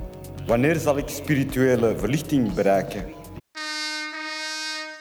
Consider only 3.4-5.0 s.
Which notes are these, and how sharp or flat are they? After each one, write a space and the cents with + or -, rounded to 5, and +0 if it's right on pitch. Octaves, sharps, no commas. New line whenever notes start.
D#4 -30
D#4 -5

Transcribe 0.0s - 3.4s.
Wanneer zal ik spirituele verlichting bereiken?